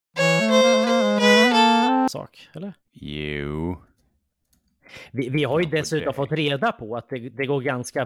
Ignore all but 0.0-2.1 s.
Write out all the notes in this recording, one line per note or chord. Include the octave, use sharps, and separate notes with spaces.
E3 C#5
A3
C5
A#3
A3
A#3 C5
G#3
G#3 B4
A3
B3
A#3 A4
B3
C4